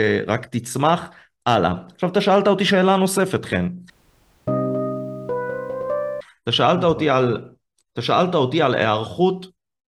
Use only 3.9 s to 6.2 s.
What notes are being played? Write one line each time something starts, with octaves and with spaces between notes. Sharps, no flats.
C3 G3 C4 D#4 D#5
D#5
B4
C5
C5
C5
D5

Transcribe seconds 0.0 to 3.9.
רק תצמח הלאה. עכשיו אתה שאלת אותי שאלה נוספת, חן.